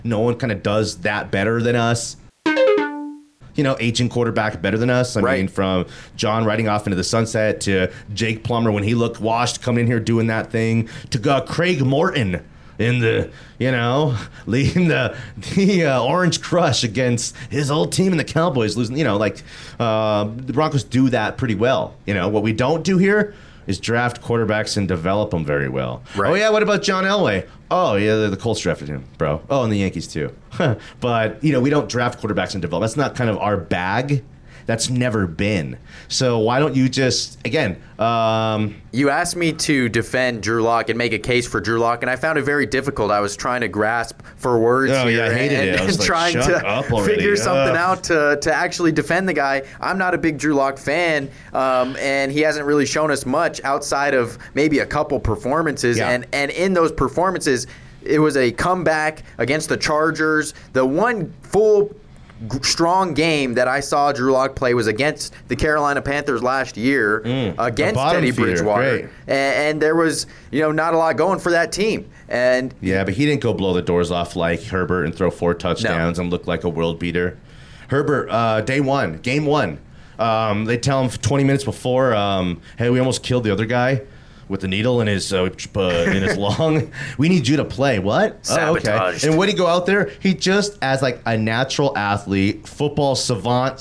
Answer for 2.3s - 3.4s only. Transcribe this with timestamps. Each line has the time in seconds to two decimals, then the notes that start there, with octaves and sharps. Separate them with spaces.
2.46 D#4
2.56 C5
2.67 G#4
2.78 D4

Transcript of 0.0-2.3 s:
No one kind of does that better than us.